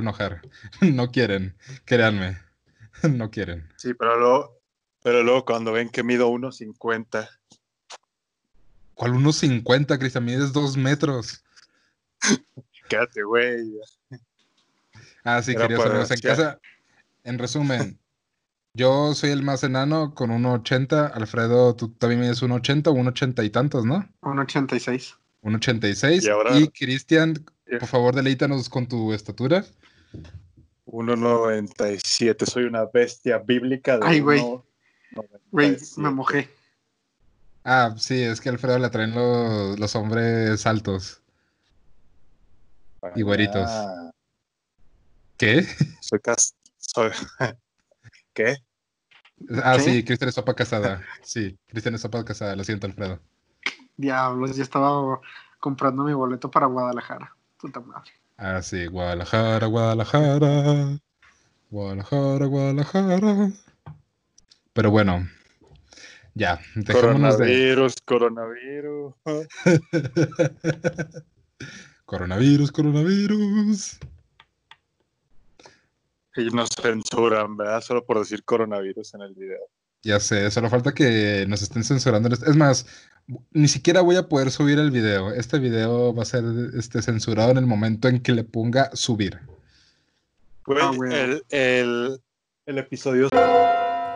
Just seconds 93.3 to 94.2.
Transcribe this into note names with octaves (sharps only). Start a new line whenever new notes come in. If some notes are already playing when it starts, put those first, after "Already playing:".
C4 B4 F5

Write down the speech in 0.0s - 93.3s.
enojar. no quieren, créanme. no quieren. Sí, pero luego, pero luego cuando ven que mido 1.50. ¿Cuál 1.50, Cristian? Mides 2 metros. Quédate, güey. Ah, sí, queridos amigos. En casa, en resumen, yo soy el más enano con 1,80. Alfredo, tú también mides 1,80 o 1,80 y tantos, ¿no? 1,86. 1,86. Y, Cristian, por favor, deleítanos con tu estatura. 1,97. Soy una bestia bíblica de Ay, güey. Güey, me mojé. Ah, sí, es que Alfredo le traen los, hombres altos. Y güeritos. ¿Qué? Soy cas soy ¿Qué? Ah, sí, Cristian es sopa casada. Sí, Cristian es sopa casada, lo siento, Alfredo. Diablos, ya estaba comprando mi boleto para Guadalajara. Puta madre. Ah, sí, Guadalajara, Guadalajara. Guadalajara, Guadalajara. Pero bueno, ya, dejémonos coronavirus, de... Coronavirus, coronavirus. coronavirus, ellos nos censuran, ¿verdad? Solo por decir coronavirus en el video. Ya sé, solo falta que nos estén censurando. Es más, ni siquiera voy a poder subir el video. Este video va a ser este, censurado en el momento en que le ponga subir. Ah, el, el, episodio